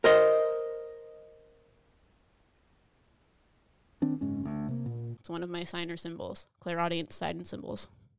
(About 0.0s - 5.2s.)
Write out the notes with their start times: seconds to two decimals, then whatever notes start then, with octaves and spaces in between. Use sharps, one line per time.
0.04 A#4 C5 D#5
4.02 D#3 C4 D4
4.21 F#1 G#2 C#4
4.45 D2
4.68 C3 A#3
4.86 A#2